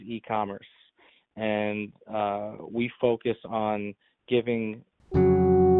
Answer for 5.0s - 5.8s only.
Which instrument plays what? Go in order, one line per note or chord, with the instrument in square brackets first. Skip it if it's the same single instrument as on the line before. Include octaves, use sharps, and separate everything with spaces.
[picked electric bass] F2 C#3 F#3 [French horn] F#4